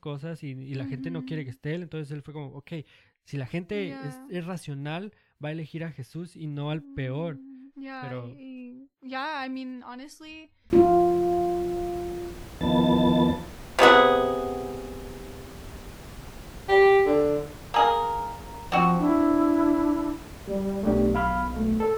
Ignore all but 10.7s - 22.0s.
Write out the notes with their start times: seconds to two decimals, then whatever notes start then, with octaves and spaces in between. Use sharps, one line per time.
10.73 F4
12.61 E2 D#3 F3 B3 A5 A6
13.79 C3 B3 G#4 F#5
16.69 G4
17.06 D3
17.74 A#3 G#4 A#4
18.72 F3 C4 F#4
19.00 D4 E4
20.47 G3
20.83 B1 A3 D4 G4
21.15 F5 B5 F6
21.56 A3
21.80 A4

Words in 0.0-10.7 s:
cosas y, y la gente no quiere que Ujú. esté él. Entonces él fue como, ok, si la gente es racional, va a elegir a Jesús y no al peor. Mm, yeah, pero- y- yeah, I mean, honestly,